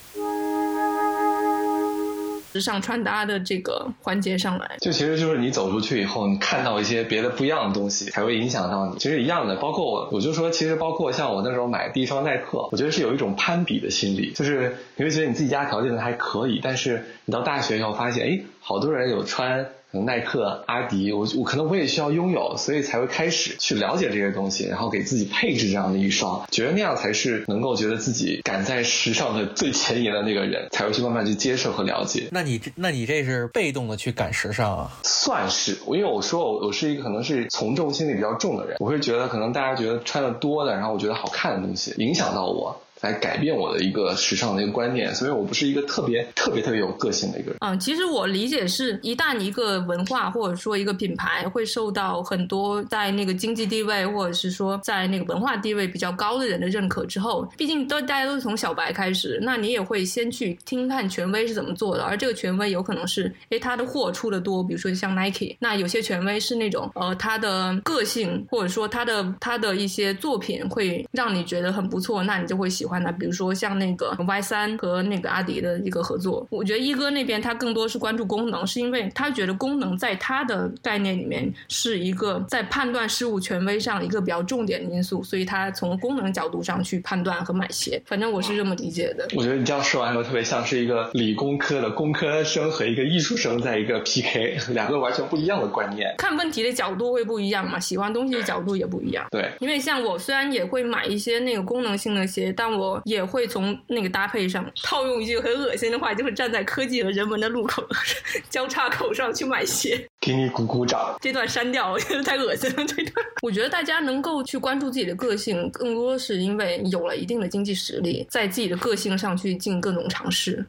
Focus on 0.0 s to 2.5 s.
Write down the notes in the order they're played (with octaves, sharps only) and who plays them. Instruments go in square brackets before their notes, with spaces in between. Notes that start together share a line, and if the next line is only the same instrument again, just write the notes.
[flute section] D#4 G#4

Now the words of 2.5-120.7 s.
时尚穿搭的这个环节上来，就其实就是你走出去以后，你看到一些别的不一样的东西，才会影响到你。其实一样的，包括我，我就说，其实包括像我那时候买第一双耐克，我觉得是有一种攀比的心理，就是你会觉得你自己家条件还可以，但是你到大学以后发现，哎，好多人有穿。耐克、阿迪，我我可能我也需要拥有，所以才会开始去了解这些东西，然后给自己配置这样的一双，觉得那样才是能够觉得自己赶在时尚的最前沿的那个人，才会去慢慢去接受和了解。那你这，那你这是被动的去赶时尚啊？算是，因为我说我我是一个可能是从众心理比较重的人，我会觉得可能大家觉得穿的多的，然后我觉得好看的东西影响到我。来改变我的一个时尚的一个观念，所以我不是一个特别特别特别有个性的一个人。嗯，其实我理解是，一旦一个文化或者说一个品牌会受到很多在那个经济地位或者是说在那个文化地位比较高的人的认可之后，毕竟都大家都是从小白开始，那你也会先去听看权威是怎么做的，而这个权威有可能是，诶，他的货出的多，比如说像 Nike，那有些权威是那种，呃，他的个性或者说他的他的一些作品会让你觉得很不错，那你就会喜。欢欢的，比如说像那个 Y 三和那个阿迪的一个合作，我觉得一哥那边他更多是关注功能，是因为他觉得功能在他的概念里面是一个在判断事物权威上一个比较重点的因素，所以他从功能角度上去判断和买鞋。反正我是这么理解的。我觉得你这样说完以后，特别像是一个理工科的工科生和一个艺术生在一个 PK， 两个完全不一样的观念，看问题的角度会不一样嘛，喜欢东西的角度也不一样。对，因为像我虽然也会买一些那个功能性的鞋，但我也会从那个搭配上套用一句很恶心的话，就是站在科技和人文的路口交叉口上去买鞋。给你鼓鼓掌。这段删掉，我觉得太恶心了。这段，我觉得大家能够去关注自己的个性，更多是因为有了一定的经济实力，在自己的个性上去进各种尝试。